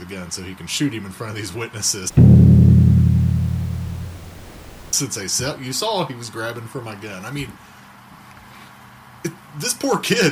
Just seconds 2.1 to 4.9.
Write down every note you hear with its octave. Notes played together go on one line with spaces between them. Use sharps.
F2 B2 E3 G3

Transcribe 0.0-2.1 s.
the gun so he can shoot him in front of these witnesses